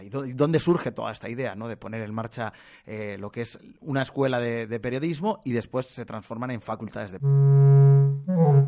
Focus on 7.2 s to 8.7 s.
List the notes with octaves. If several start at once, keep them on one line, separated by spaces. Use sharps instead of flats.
C#3
F#3
E3
D3
C#3